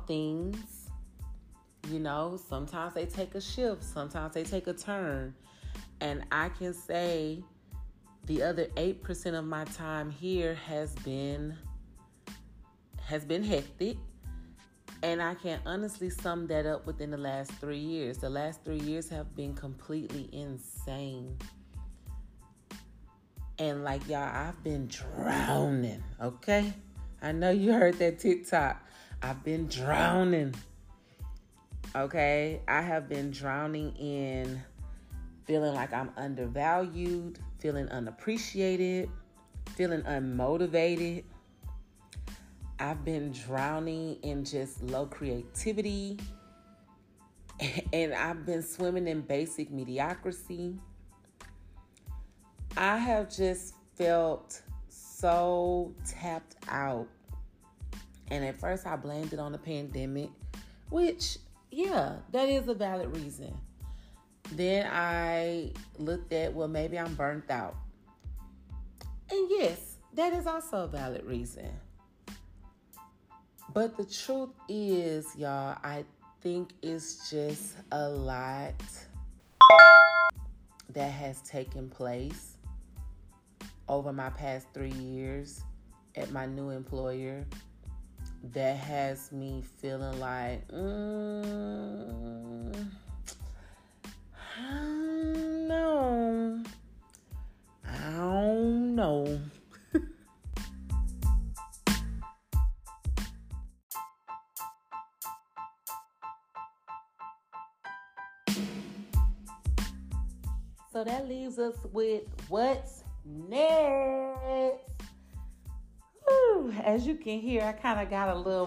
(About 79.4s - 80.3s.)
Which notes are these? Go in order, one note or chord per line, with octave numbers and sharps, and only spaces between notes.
C6
E5
F6